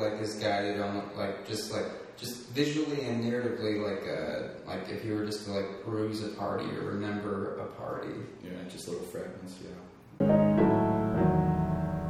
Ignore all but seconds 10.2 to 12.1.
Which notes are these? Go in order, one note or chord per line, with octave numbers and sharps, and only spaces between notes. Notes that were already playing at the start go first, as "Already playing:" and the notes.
Already playing: G#2 D#3 G#3 C#4 C#5
D#4 D#5
A2 F#3 A3 E4 E5
E2 D#3 F#3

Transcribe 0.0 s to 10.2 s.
like is guided on like just like just visually and narratively like uh like if you were just to like peruse a party or remember a party. you know, just little fragments. Yeah.